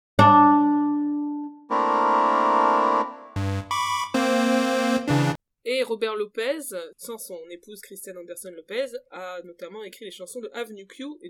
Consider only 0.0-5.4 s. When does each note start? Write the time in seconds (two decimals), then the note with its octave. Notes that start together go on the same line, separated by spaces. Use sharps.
0.19 D4
1.70 A3 A#3 C4 D4 E4 A#4
3.36 G2
3.71 B5 C#6 D6
4.14 A#3 C4 C5
5.08 C#3 E3 D4